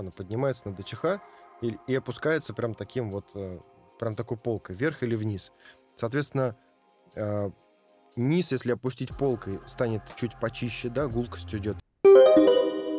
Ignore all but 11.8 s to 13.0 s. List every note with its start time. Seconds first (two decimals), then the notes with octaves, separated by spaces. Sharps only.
12.05 G4
12.15 C5
12.26 D#5
12.37 D#4
12.47 B4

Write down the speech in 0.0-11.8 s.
она поднимается над ДЧХ и, и опускается прям таким вот, э, прям такой полкой, вверх или вниз. Соответственно, низ, если опустить полкой, станет чуть почище, да, гулкость уйдет.